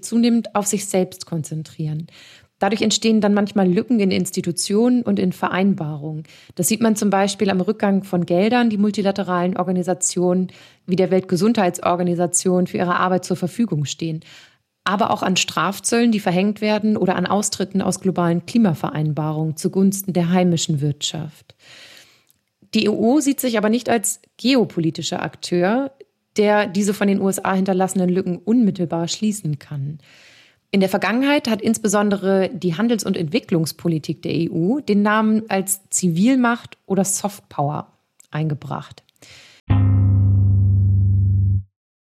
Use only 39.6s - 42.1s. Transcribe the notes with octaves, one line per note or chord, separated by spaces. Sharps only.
D2 G2 C4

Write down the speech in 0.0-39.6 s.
zunehmend auf sich selbst konzentrieren. Dadurch entstehen dann manchmal Lücken in Institutionen und in Vereinbarungen. Das sieht man zum Beispiel am Rückgang von Geldern, die multilateralen Organisationen wie der Weltgesundheitsorganisation für ihre Arbeit zur Verfügung stehen. Aber auch an Strafzöllen, die verhängt werden oder an Austritten aus globalen Klimavereinbarungen zugunsten der heimischen Wirtschaft. Die EU sieht sich aber nicht als geopolitischer Akteur, der diese von den USA hinterlassenen Lücken unmittelbar schließen kann. In der Vergangenheit hat insbesondere die Handels- und Entwicklungspolitik der EU den Namen als Zivilmacht oder Softpower eingebracht.